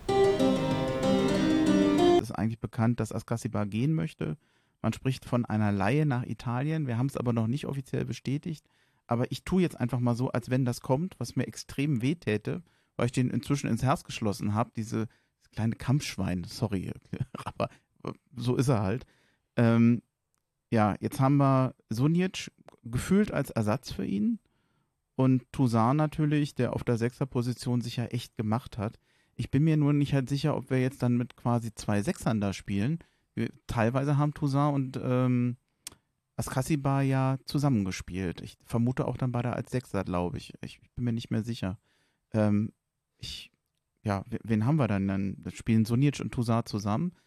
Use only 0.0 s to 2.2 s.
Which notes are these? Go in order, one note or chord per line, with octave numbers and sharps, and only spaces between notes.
C3 G4
C3 D#4
G3 C4
D#3
C3
C3
G3 C4
D#3
D4
C3 D#4
C3
G3 D4
D#3
C3 F4